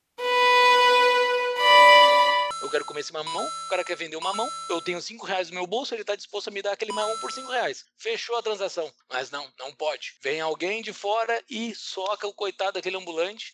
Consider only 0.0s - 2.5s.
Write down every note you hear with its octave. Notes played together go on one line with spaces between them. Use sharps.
B4
D5 B5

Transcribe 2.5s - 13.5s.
Eu quero comer esse mamão. O cara quer vender o mamão. Eu tenho cinco reais no meu bolso, ele tá disposto a me dar aquele mamão por cinco reais. Fechou a transação. Mas não, não pode. Vem alguém de fora e soca o coitado daquele ambulante.